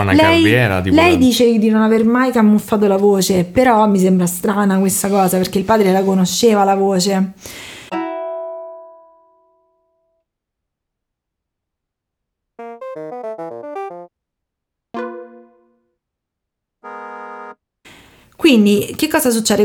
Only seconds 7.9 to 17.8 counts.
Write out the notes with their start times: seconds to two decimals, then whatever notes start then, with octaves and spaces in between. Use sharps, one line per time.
7.92 E4 F#4 E5 A#5
12.59 A#3
12.81 C5
12.96 D#3
13.11 B3
13.23 A3
13.38 E3
13.50 A#2
13.63 D4
13.75 G4
13.90 F3
14.94 A#3 F4 B4
16.83 G#3 B3 G#4 A#4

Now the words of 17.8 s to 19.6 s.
Quindi, che cosa succede?